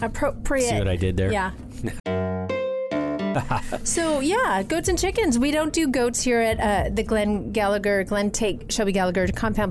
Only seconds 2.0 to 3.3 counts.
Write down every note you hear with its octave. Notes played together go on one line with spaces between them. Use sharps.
F#2
C5
D2
G3